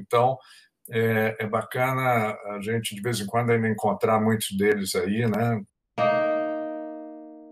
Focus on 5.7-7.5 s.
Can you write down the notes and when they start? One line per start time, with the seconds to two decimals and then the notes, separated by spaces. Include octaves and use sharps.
5.98 A#3 D#4